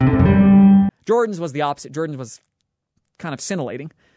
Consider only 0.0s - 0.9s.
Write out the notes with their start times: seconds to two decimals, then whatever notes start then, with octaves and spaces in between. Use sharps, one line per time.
0.01 C3
0.07 D3
0.13 G#2
0.19 F#2
0.26 G3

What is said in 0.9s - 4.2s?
Jordan's was the opposite. Jordan's was kind of scintillating